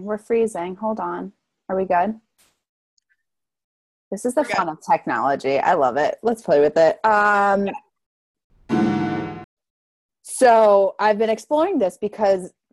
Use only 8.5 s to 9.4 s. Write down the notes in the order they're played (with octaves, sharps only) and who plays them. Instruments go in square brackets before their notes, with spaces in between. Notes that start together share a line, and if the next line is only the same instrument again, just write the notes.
[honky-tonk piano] D#2 G#2 D3 E3 F3